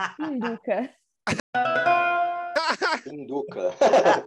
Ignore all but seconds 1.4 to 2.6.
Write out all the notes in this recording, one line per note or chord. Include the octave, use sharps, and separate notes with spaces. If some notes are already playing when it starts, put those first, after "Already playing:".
B3
E4
B4
F4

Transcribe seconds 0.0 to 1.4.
Minduca.